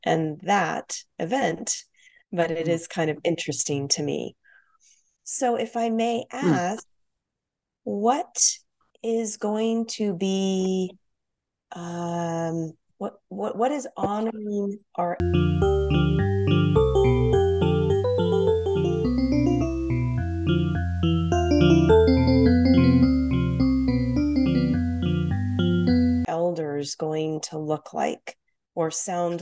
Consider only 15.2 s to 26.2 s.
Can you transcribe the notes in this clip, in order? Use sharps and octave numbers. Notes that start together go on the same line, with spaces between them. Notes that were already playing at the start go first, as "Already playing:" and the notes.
Already playing: F2 F4
D3 F3
D2 G4
D3 F3
G2
D3 F3
C2 A4
G4
B2
F2 G4
D3 F3 A4
G2 G4
B4
F3 A4
G4
F2 A4
G4
D3 F3
F4
C2 B3
C4
B2 D4
F4
C2 E4
B2
F2
D3 F3
F2
E3
E2 F4
D4
D3 F3
E4
E2 A4
C4
B2
C4
F2 B3
C4
C3 F3
B3
D2 C4
C3 F3
C2 C4
B2 B3
D2 D4
C4
D3 F3
B3
F2
D3 F3
G2
F3
F2 B3